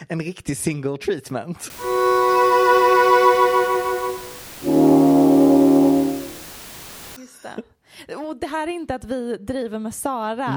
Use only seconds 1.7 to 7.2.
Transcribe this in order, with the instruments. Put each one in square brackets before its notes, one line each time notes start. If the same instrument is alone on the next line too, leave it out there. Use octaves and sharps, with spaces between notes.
[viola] F#4 B4
[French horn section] D#2 C#4 F4